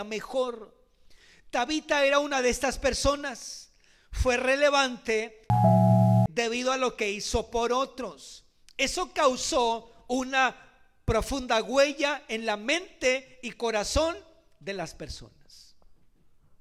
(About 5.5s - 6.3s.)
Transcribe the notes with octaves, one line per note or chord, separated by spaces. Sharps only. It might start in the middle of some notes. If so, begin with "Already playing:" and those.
Already playing: A#2 F#3 F#5 G#5
F#3 E5
A#2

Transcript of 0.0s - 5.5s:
mejor. Tabita era una de estas personas. Fue relevante